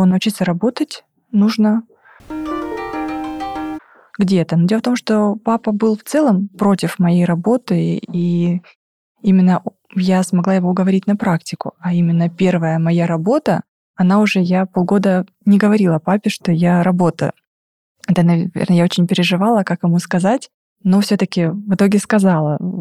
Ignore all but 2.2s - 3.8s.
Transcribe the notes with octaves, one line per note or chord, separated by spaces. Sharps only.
C4 D#4
D5
F4
A#4
A4
G4
C4 D#4
C4
C5
G4
C4 D#4